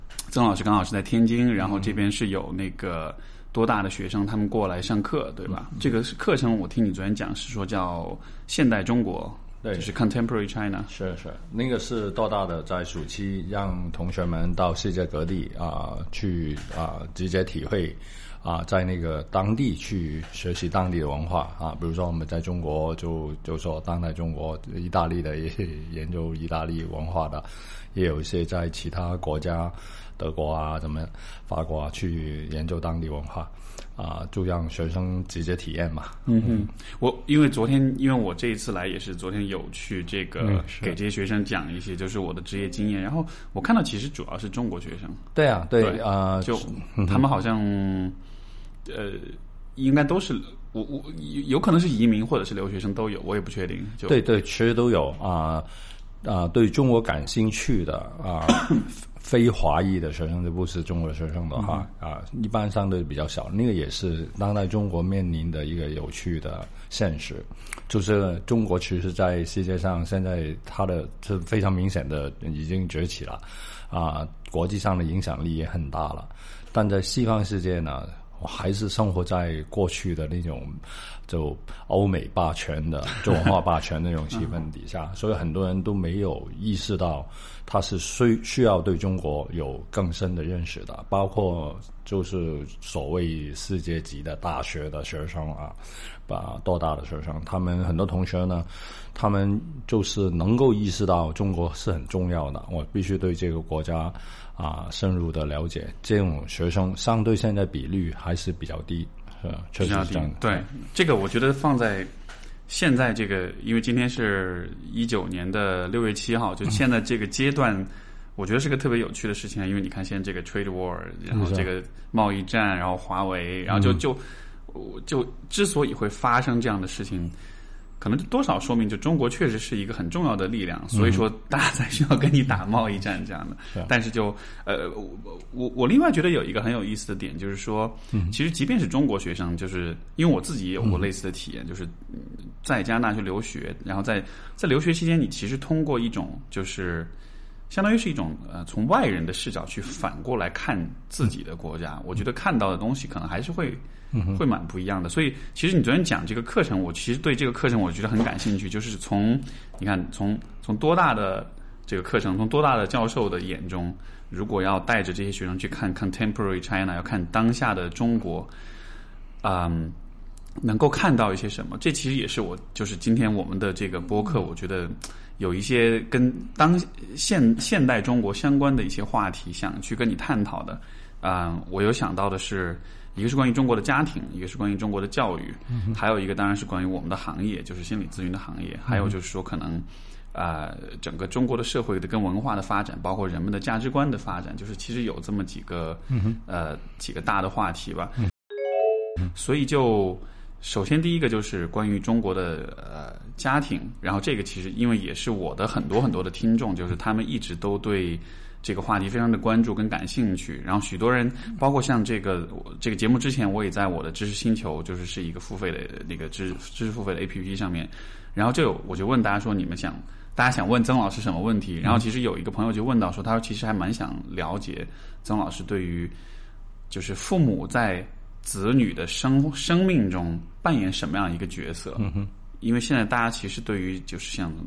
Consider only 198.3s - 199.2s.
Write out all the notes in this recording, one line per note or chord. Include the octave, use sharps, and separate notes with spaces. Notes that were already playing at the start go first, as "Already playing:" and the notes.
G#4
C#5
F#5
E5
A4